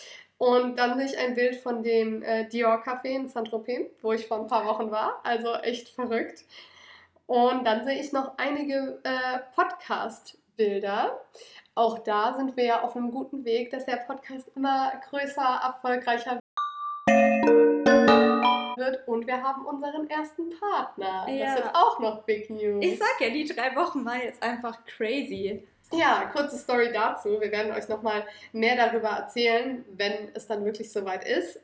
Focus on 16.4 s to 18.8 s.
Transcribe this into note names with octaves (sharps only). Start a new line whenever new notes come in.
D6
A3 C#5 A#6 C7 D#7 E7
D4 A#4
A#3 A#4 C#5 C6 F#6 A6
A#3 A4 D5 G#5 D6 D#6
F#5 B5